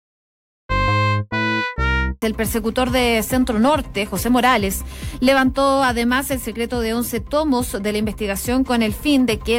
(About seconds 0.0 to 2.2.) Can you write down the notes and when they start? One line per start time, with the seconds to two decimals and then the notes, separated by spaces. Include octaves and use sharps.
0.70 G1 C5
0.88 G#2
1.32 A2 B4
1.78 C2 A#4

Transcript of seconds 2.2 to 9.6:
El persecutor de Centro Norte, José Morales, levantó además el secreto de 11 tomos de la investigación con el fin de que